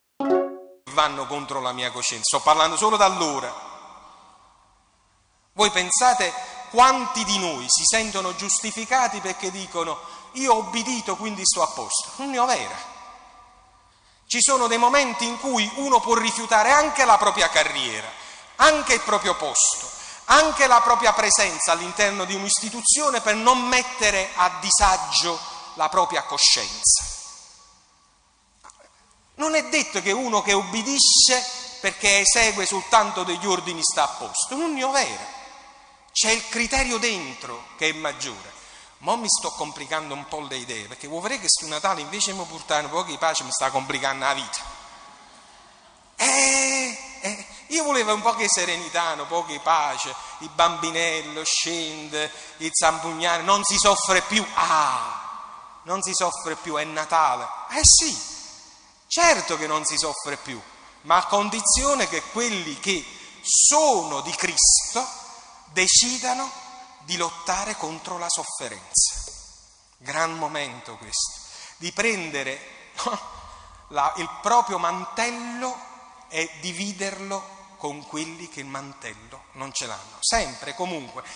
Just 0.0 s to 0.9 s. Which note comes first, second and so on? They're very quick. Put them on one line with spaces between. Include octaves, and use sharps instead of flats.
C#4 E5 F#4 C#5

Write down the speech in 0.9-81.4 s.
vanno contro la mia coscienza, sto parlando solo da allora. Voi pensate quanti di noi si sentono giustificati perché dicono io ho obbedito quindi sto a posto. Non ne ho vera. Ci sono dei momenti in cui uno può rifiutare anche la propria carriera, anche il proprio posto, anche la propria presenza all'interno di un'istituzione per non mettere a disagio la propria coscienza. Non è detto che uno che obbedisce perché esegue soltanto degli ordini sta a posto, non ne ho vera. C'è il criterio dentro che è maggiore. Ma mi sto complicando un po' le idee, perché vedere che sto Natale invece mi portare un po' di pace mi sta complicando la vita. Eh, eh, io volevo un po' di serenità, un po' di pace, il bambinello scende, il zampugnare, non si soffre più. Ah, non si soffre più, è Natale. Eh sì, certo che non si soffre più, ma a condizione che quelli che sono di Cristo decidano di lottare contro la sofferenza. Gran momento questo, di prendere la, il proprio mantello e dividerlo con quelli che il mantello non ce l'hanno, sempre, comunque.